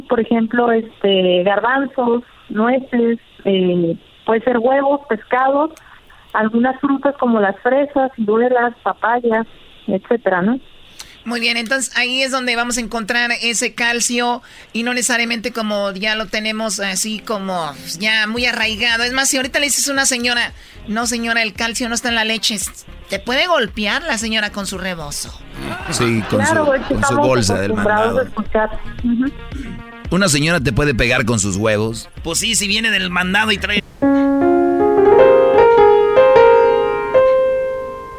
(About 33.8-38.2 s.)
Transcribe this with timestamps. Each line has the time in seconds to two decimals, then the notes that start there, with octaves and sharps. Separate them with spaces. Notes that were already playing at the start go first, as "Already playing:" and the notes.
34.02 C#4
34.41 F4
34.80 G#4
34.97 G4
35.05 G#4
35.12 A#4
35.19 C5
35.54 G#4
35.58 A#4
35.77 G#4
36.16 C5
36.36 A#4
37.14 C5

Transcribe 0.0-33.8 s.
por ejemplo, este, garbanzos, nueces, eh, puede ser huevos, pescados, algunas frutas como las fresas, ciruelas, papayas, etcétera, ¿no? Muy bien, entonces ahí es donde vamos a encontrar ese calcio y no necesariamente como ya lo tenemos así como ya muy arraigado. Es más, si ahorita le dices a una señora, no señora, el calcio no está en la leche, te puede golpear la señora con su rebozo. Sí, con claro, su, con su bolsa del mandado. Una señora te puede pegar con sus huevos. Pues sí, si viene del mandado y trae